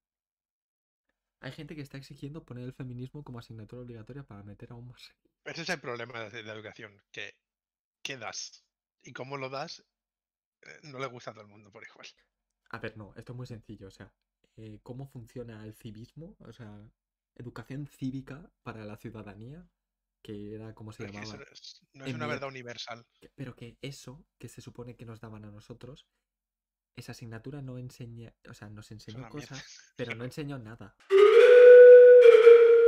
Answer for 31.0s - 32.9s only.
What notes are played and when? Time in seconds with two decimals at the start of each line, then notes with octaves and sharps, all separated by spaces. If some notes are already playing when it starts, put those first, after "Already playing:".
31.11 G4
31.17 G#4
31.25 A4
31.32 A#4
31.39 B4
32.21 A#4
32.31 A4
32.42 A#4